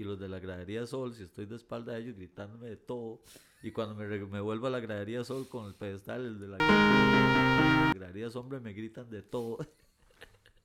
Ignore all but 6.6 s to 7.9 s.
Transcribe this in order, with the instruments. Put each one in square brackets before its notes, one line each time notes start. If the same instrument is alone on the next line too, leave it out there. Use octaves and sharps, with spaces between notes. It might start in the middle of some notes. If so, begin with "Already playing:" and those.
Already playing: [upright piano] D#3 [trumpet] A#4
[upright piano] G#3
C3
C3
C3
D#3